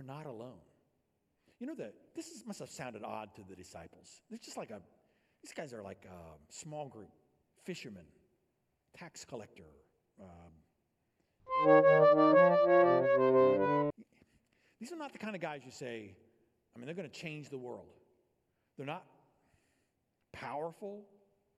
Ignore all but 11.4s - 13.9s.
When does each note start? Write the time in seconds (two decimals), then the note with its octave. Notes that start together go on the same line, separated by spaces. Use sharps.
11.49 C5
11.58 D#3
11.65 C#5
11.83 D#3 C#5
11.99 D5
12.07 D#3
12.16 D5
12.32 F3 C#5
12.49 D5
12.57 F3
12.67 C#5
12.83 C3 D5
13.01 C#5
13.09 C3
13.17 C5
13.33 G2 C5
13.58 D3 B4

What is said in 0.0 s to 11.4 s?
are not alone. You know that this is, must have sounded odd to the disciples. It's just like a, these guys are like a small group, fishermen, tax collector. Um,